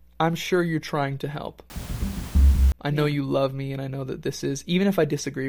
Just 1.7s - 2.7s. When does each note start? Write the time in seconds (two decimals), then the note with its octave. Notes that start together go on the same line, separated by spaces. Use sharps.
1.76 C#3
1.90 C3
2.01 G3
2.17 C#3
2.35 C#2
2.55 C2